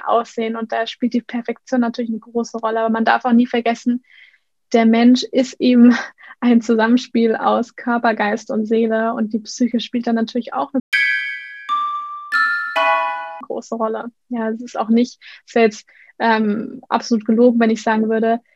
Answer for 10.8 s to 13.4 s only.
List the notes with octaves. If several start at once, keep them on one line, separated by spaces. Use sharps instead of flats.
G6 G#6 B6 C#7 D7 G7
D6
E6 F6 A6
E5 G#5 B5 C#6 F#6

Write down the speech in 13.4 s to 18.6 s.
große Rolle. Ja, es ist auch nicht, es wäre jetzt ähm, absolut gelogen, wenn ich sagen würde,